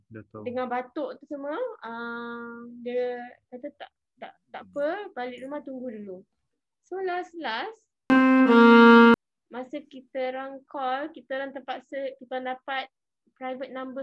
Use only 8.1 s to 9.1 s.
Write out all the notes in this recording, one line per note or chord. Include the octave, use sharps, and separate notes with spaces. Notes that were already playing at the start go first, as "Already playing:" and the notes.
Already playing: C4
A#3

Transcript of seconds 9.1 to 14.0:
masa kita orang call, kita orang terpaksa, kita orang dapat private number